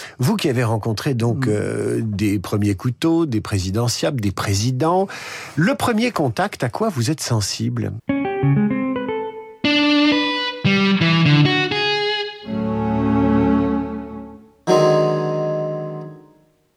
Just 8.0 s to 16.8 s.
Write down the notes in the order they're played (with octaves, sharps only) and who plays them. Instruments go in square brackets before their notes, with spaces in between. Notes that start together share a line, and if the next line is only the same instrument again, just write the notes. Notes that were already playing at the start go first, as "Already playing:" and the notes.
[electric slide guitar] C#4
G4
C#3
G#3
C4
B4
A4
[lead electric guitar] D4
B4
G3
E3
D3
F#4
G#4
[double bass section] D2 A2 F#3 A3 C#4
[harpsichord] D3 D#3 F#3 G#3 C4 D#4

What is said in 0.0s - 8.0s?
Vous qui avez rencontré donc mm. euh, des premiers couteaux, des présidentiables, des présidents, le premier contact, à quoi vous êtes sensible?